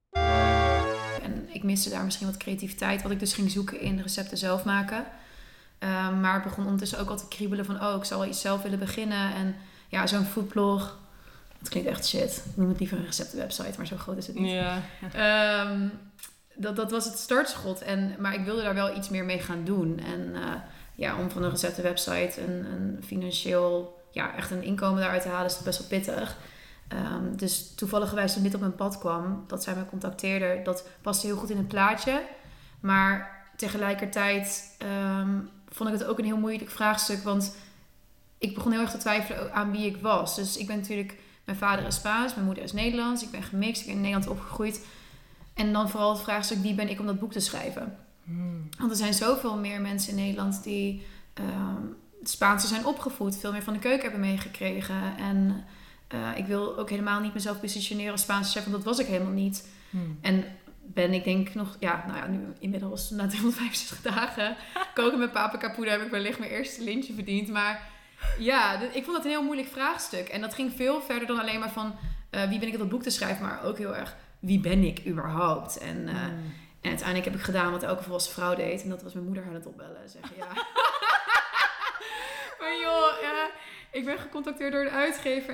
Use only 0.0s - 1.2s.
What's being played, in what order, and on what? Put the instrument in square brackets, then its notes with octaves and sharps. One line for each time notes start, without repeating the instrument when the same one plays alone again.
[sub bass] D#2 [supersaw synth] A2 C#5 [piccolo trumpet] G4 [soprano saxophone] F5